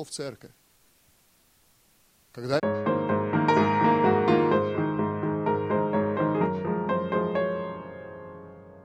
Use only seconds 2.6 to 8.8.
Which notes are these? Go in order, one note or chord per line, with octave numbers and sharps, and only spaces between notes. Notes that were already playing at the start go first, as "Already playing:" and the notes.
G#2 C#5
D#3 A#3 C5
G#2 C5
D#3 A#3 A#4
A#4
G#2 G#4
D#3 A#3
G#2 F#4
D#3 A#3 F4
G#2 C5
D#3 G#3
G#2
D#3 G#3
G#2 A#4
D#3 G#3 C5
G#2 C#5
D#3 G#3 C5
G#4
F#2 A#4
F3 G#3
F#2 C5
F3 G#3 C5
C#5